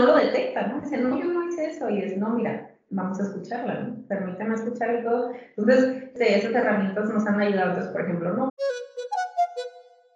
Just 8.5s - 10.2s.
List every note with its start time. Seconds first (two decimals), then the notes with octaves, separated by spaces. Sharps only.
8.58 C#5
8.69 B4
8.96 B4
9.11 G#5
9.15 F#5
9.36 F5
9.56 B4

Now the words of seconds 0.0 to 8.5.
lo detecta, ¿no? Dice, no, yo no hice eso. Y es, no, mira, vamos a escucharla, ¿no? Permítame escuchar todo. Entonces, esas herramientas nos han ayudado, entonces, por ejemplo, ¿no?